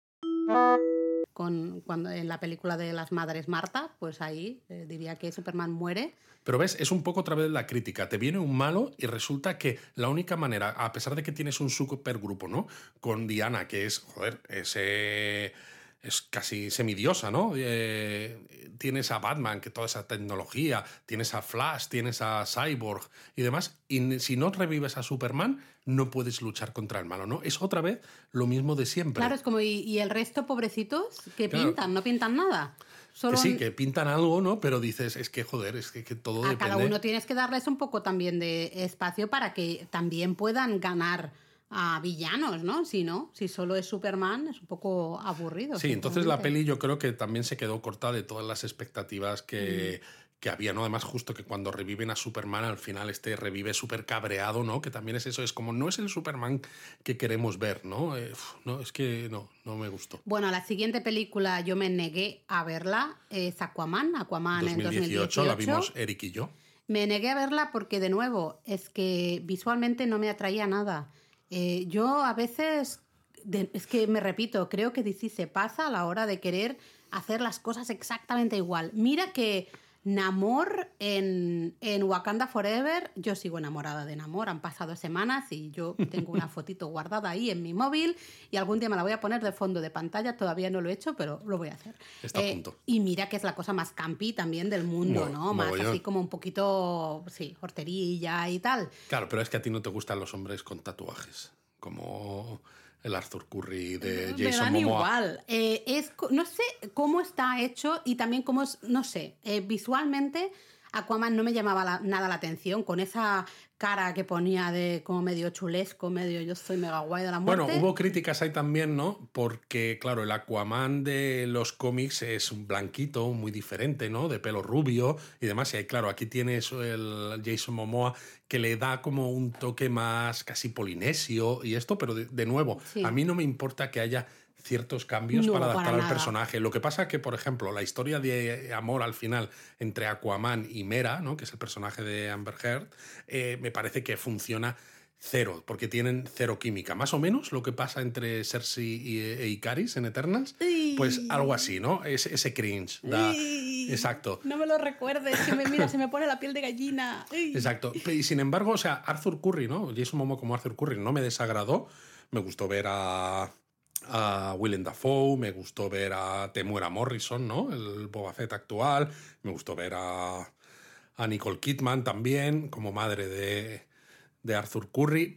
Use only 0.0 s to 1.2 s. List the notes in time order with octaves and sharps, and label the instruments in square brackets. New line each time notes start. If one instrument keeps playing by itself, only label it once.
[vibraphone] E4
[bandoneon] A3
B3
[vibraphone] B4